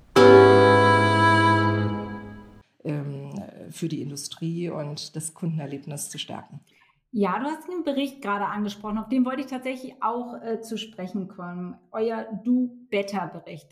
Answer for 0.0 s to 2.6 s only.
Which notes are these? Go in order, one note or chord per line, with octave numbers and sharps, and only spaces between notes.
G#2 B3 C#4 E4 G4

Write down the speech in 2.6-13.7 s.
ähm, für die Industrie und das Kundenerlebnis zu stärken. Ja, du hast den Bericht gerade angesprochen, auf den wollte ich tatsächlich auch äh, zu sprechen kommen. Euer Do-Better-Bericht.